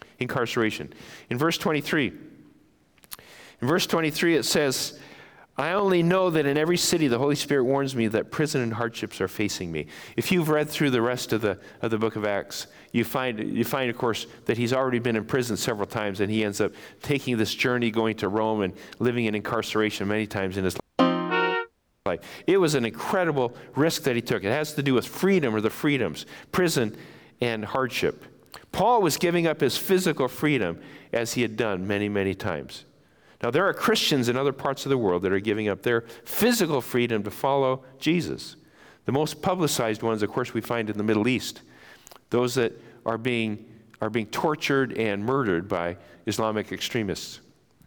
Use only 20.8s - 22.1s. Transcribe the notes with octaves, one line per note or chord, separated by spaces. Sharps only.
F3 C4 D#4
F#4 A#4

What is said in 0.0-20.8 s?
Incarceration. In verse 23, in verse 23 it says, I only know that in every city the Holy Spirit warns me that prison and hardships are facing me. If you've read through the rest of the, of the book of Acts, you find, you find, of course, that he's already been in prison several times and he ends up taking this journey going to Rome and living in incarceration many times in his